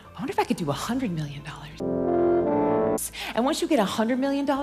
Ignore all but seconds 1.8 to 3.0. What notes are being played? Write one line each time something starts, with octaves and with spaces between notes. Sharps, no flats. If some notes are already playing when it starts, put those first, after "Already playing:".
Already playing: F2 C3 G3
F4
A#1 A2 A3 D4